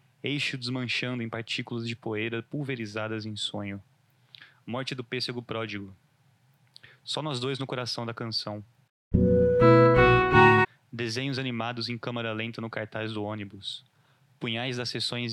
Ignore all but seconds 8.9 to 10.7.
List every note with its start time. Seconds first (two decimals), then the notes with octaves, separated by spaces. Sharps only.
9.14 F2 A#2 F#3 B4
9.61 B2 A3 E4
9.96 A#1 B2 F#4
10.32 A2 D3 F#4 G5 A#5